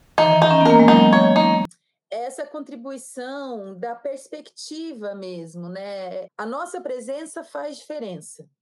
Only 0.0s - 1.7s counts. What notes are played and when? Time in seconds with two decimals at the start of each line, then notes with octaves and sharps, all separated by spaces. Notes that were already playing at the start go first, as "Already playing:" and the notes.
0.18 E3 D#4
0.25 D#3
0.32 E3
0.42 D#4
0.51 C#4
0.61 B3
0.65 A#3 A#4
0.79 G#3
0.88 F#3 D#4
1.13 C#5
1.36 D#4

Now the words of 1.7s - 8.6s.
essa contribuição da perspectiva mesmo, né? A nossa presença faz diferença.